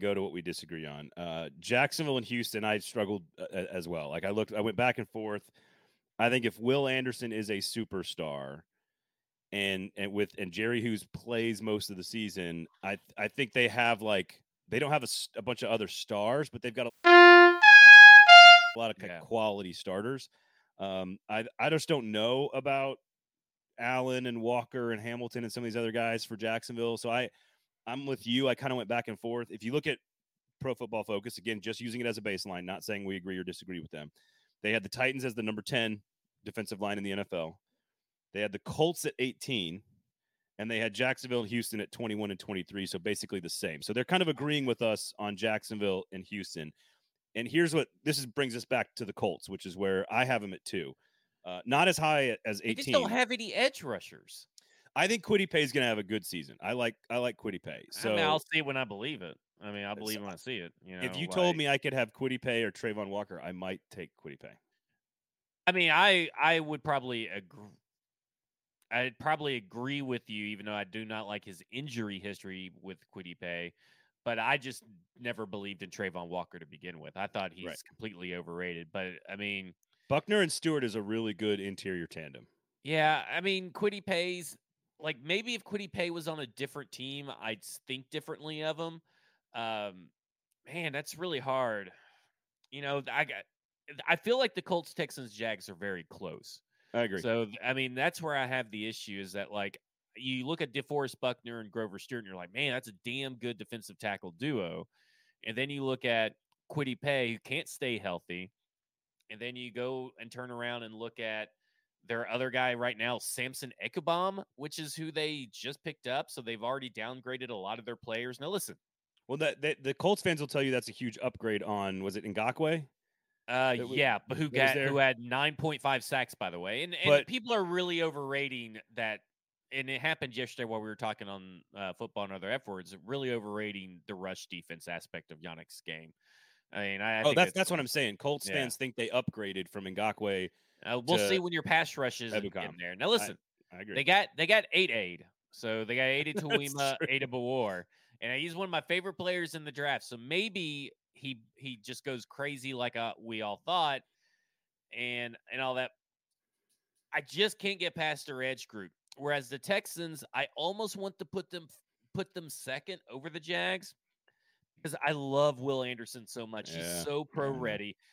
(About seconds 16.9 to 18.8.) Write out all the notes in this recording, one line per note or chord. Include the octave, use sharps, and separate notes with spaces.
F4
G#5
F5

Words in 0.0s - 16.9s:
go to what we disagree on. Uh, Jacksonville and Houston, I struggled uh, as well. Like I looked, I went back and forth. I think if Will Anderson is a superstar, and and with and Jerry Hughes plays most of the season, I I think they have like they don't have a, a bunch of other stars, but they've got a